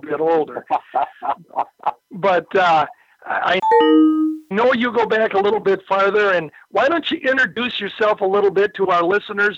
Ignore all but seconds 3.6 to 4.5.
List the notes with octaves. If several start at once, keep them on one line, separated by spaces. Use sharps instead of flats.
A5
A#4
D#4